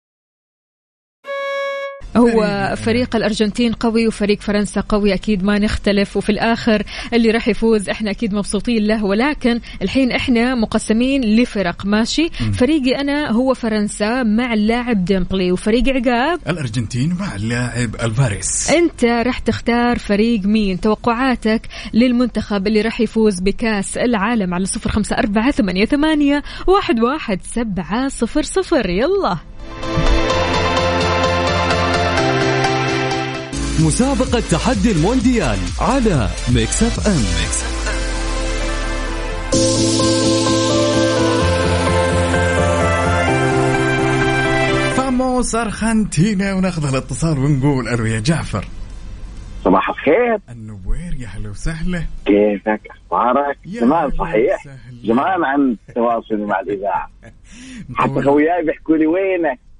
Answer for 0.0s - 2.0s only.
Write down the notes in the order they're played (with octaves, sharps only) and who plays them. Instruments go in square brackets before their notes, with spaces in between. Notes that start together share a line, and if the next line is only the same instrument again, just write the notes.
[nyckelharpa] C#5